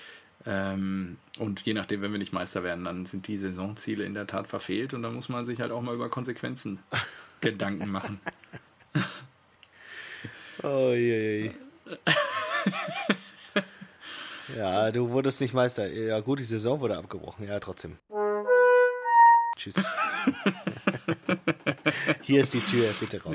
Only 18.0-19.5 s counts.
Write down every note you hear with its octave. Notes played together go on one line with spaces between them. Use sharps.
G#3
B4
A#5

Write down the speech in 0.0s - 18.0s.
ähm, und je nachdem, wenn wir nicht Meister werden, dann sind die Saisonziele in der Tat verfehlt und da muss man sich halt auch mal über Konsequenzen Gedanken machen. Oh je. je. Ja, du wurdest nicht Meister. Ja, gut, die Saison wurde abgebrochen. Ja, trotzdem.